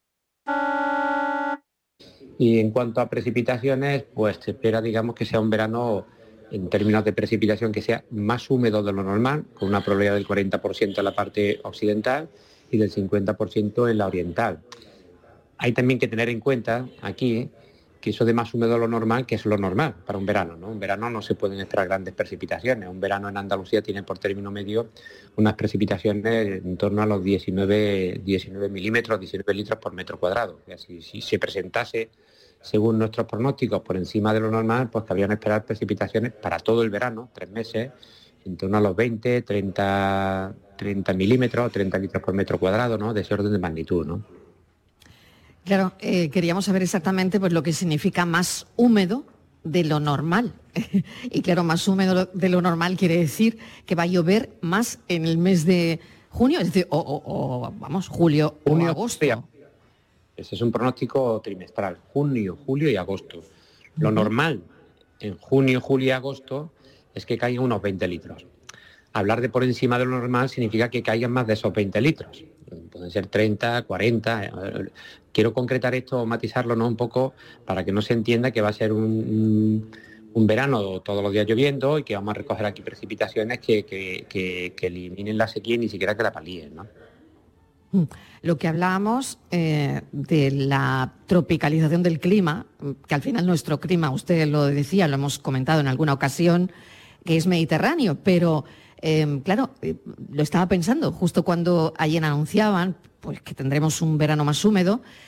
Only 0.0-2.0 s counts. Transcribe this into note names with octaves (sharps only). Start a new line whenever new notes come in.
C#4 D4